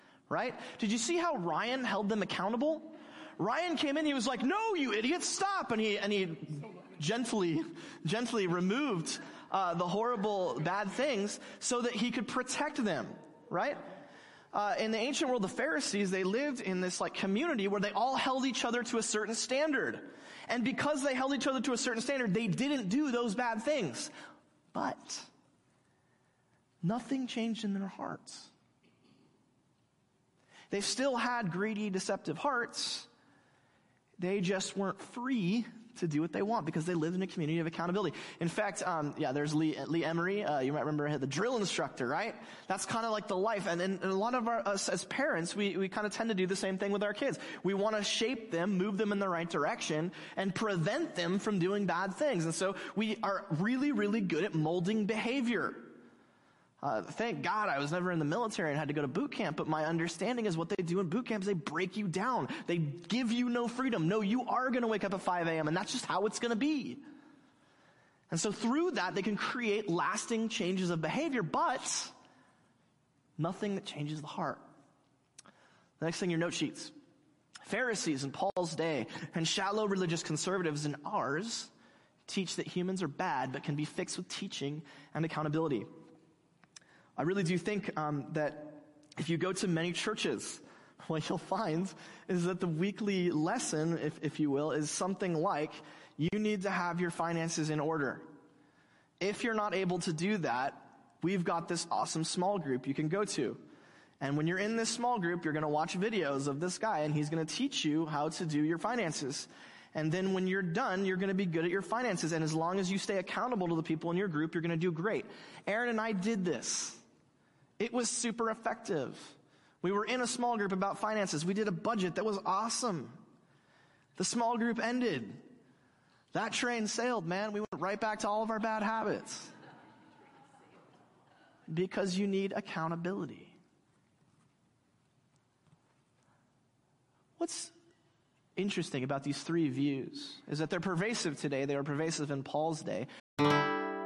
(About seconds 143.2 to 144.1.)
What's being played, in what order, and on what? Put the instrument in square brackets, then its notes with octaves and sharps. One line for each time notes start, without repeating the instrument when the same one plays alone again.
[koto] D3
G3
E4